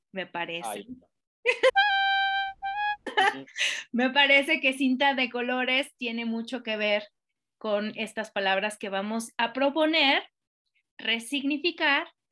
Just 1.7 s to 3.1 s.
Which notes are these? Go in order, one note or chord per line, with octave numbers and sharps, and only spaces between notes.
G5
G#5
G5
G5
G#5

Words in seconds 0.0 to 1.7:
me parece.